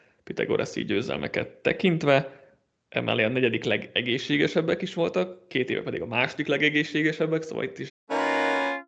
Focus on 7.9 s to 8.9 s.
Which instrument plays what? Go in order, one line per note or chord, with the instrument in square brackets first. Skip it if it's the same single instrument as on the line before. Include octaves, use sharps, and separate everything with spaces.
[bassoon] D#3 [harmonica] A#3 F#4 B4 [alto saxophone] C#4 [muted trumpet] F4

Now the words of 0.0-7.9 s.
Pitagoraszi győzelmeket tekintve. Emellé a negyedik legegészségesebbek is voltak, két éve pedig a második legegészségesebbek, szóval itt is